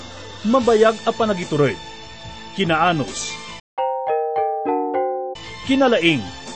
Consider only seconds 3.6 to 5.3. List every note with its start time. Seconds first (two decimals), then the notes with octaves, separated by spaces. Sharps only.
3.78 C5 G5 A#5
4.07 A#4 D#5 G5
4.36 A4 D#5 G5
4.65 D4 F#4 A#4 F#5 A5
4.94 F#4 C5 G5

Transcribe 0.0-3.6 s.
mabayag a panagitured, kinaanos,